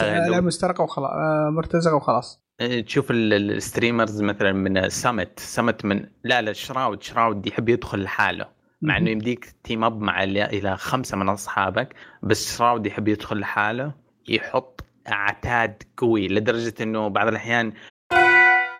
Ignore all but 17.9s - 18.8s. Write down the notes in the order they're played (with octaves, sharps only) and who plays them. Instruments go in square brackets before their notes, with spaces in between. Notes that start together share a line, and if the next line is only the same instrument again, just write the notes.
[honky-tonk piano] F4 F#5 [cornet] B4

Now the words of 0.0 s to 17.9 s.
آه، العاب مرتزقة وخلاص آه، مرتزقة وخلاص. آه، تشوف ال- ال- ال streamers مثلا من سمت سمت من لا لا شراود شراود يحب يدخل لحاله مع إنه يمديك team up مع ال- إلى خمسة من أصحابك بس شراود يحب يدخل لحاله يحط عتاد قوي لدرجة إنه بعض الأحيان